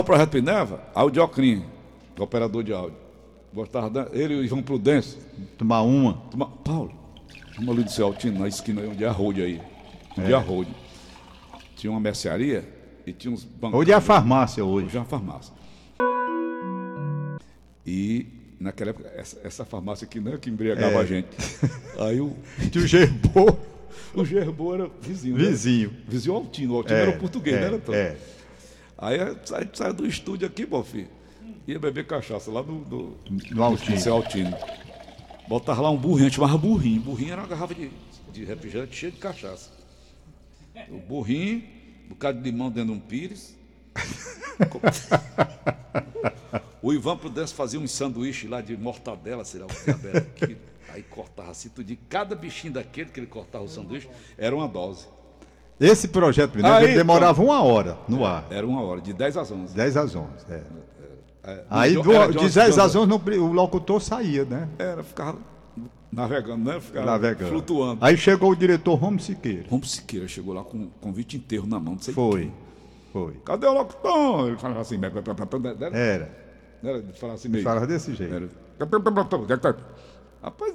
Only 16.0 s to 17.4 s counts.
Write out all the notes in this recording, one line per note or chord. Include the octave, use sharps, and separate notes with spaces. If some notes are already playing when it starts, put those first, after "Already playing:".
Already playing: B3 B4 C#5
E4
F#3
D3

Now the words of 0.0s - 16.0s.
projeto Minerva, aí o Diocrim, operador de áudio. Gostava da, ele e o João Prudêncio. Tomar uma. Toma, Paulo, vamos ali do seu Altino, na esquina aí, onde é a road aí. Onde é a road. Tinha uma mercearia e tinha uns bancos. Hoje é a farmácia hoje. Hoje é uma farmácia.